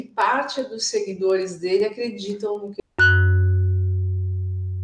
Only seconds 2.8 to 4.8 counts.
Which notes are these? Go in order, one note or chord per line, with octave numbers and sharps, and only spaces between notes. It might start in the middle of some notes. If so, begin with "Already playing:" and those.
F#2 F#6